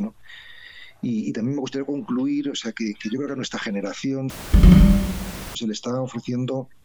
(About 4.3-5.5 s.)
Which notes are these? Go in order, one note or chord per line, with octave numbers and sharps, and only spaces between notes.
G3
F#3
G3